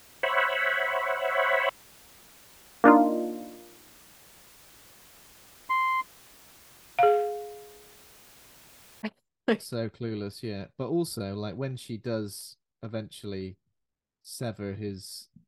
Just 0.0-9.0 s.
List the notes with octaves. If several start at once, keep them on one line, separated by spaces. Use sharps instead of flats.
C5 C#5 E5 F#5 B5
A#3 D4 D#4 F4
C6
G#4 F5